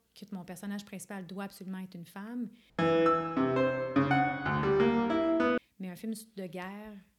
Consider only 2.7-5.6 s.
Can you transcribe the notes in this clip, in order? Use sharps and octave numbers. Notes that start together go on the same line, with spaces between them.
E3
E6
C3
C5
C#3
F#5
D2
G3
A#3
E4
B3